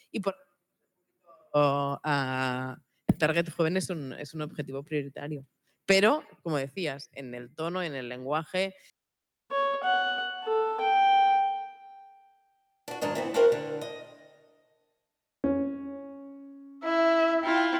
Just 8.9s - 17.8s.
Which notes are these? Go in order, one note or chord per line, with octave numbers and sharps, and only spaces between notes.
C#5
F#5
A4
G5
D4 F#4
G#2 D#3 F#3 D4 D#5
E3 B3 C4
D4 E4 F#4 G4 A#4 C5
D3
D#5
C#4
E4 E5
E4 F4 G5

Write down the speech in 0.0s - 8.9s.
Y por el target joven es un, es un objetivo prioritario. Pero, como decías, en el tono, en el lenguaje